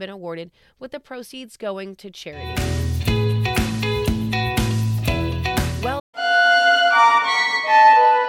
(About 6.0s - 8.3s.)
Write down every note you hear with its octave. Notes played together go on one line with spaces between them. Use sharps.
F5 F#6
A#5 D6
C#6 B6
D#5 A5
B4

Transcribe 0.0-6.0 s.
been awarded, with the proceeds going to charity. Well,